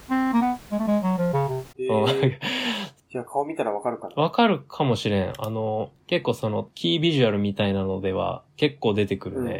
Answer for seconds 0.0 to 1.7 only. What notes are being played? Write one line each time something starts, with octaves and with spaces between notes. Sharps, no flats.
C4
A#3
B3
G#3
A3
G#3
F#3
F3
C#3
C3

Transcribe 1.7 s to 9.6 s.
へーじゃあ顔見たらわかるかな？わかるかもしれん。あの、結構その、キービジュアルみたいなのでは、結構出てくるね。